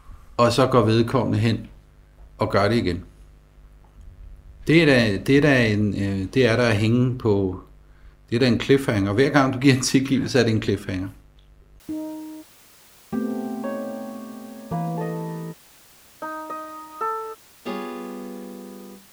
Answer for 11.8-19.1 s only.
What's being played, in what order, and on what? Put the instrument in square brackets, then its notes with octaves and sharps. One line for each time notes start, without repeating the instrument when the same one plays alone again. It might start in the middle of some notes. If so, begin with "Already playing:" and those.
[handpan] D#4
[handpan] A3 B3 C4 [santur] G4
[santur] D#4 C#5
[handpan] E3 [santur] A#3 B4
[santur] A4 D#5
D#4
D#5
A4
[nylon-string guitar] G3 B3 F4 G#4 C#5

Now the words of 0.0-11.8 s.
og så går vedkommende hen og gør det igen. Det er da, det er da en, øh, det er der at hænge på, det er da en cliffhanger. Hver gang du giver en tilgivelse, er det en cliffhanger.